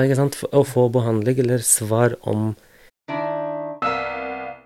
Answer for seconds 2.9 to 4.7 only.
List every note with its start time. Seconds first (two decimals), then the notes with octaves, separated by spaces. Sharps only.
3.08 D#3 D4 E4
3.82 C2 B3 A#4 F5 F#5 E6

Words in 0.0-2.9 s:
ikke sant. Å få behandling eller svar om